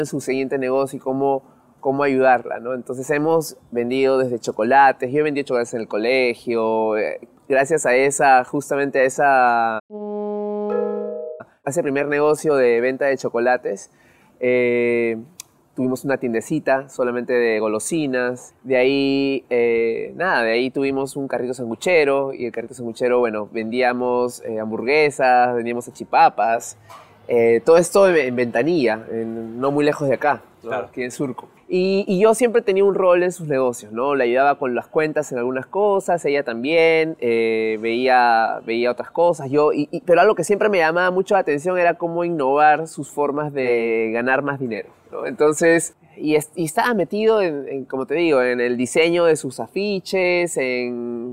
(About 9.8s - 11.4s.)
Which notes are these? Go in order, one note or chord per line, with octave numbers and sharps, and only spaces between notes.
G#3
A#4 B4 D#5